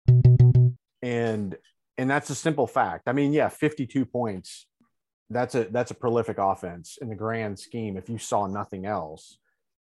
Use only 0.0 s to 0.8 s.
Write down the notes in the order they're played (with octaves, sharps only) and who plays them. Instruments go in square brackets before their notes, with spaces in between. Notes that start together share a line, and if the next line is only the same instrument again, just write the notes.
[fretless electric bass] B2
B2
B2
B2